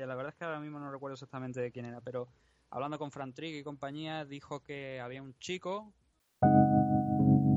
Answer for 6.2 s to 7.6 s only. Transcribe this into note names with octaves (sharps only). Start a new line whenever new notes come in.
F#2 C#3 G#3 C4 D#4 D#5 F#5
F#2 C#3 G#3 C4 D#4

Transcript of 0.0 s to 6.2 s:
La verdad es que ahora mismo no recuerdo exactamente de quién era, pero hablando con Fran y compañía, dijo que había un chico